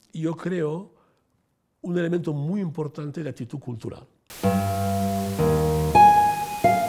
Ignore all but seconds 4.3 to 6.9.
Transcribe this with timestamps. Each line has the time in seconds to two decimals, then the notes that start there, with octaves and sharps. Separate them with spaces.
4.43 G2
5.39 D#2
5.95 G#5
6.64 F5